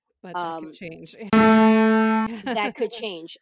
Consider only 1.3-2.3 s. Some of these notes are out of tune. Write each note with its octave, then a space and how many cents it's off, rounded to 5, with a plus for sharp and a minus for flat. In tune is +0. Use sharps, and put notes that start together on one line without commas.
A3 +0 A4 -5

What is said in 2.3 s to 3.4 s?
that could change.